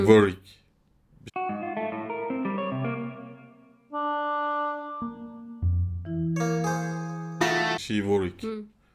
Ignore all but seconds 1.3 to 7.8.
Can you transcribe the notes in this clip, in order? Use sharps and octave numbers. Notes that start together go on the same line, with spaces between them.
F#4
G#2
F4
A3
A2
A#4
C4
G3
C#5
C3
A#3
D4
A#3
F2
E3 E4
A#3 C#5
G#4 C5 G#5
A3 F4 F#4 F5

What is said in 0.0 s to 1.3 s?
Warwick. Bir